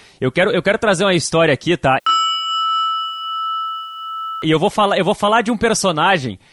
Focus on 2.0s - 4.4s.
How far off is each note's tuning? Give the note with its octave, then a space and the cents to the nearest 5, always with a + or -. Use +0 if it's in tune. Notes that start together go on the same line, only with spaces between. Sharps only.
E6 -5